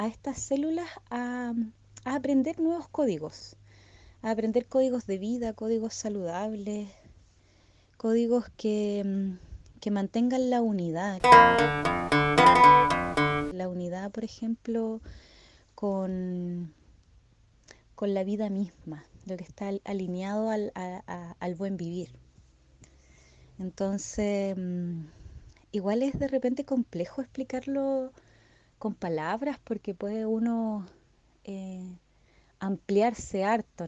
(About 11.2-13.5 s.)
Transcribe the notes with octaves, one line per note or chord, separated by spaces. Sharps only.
B3
F2 A#3
D3
F2
D3
F2 B3
C4
B3
D3
F2
D3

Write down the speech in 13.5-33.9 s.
la unidad, por ejemplo, con, con la vida misma, lo que está alineado al, al buen vivir. Entonces, mm, igual es de repente complejo explicarlo con palabras porque puede uno eh, ampliarse harto,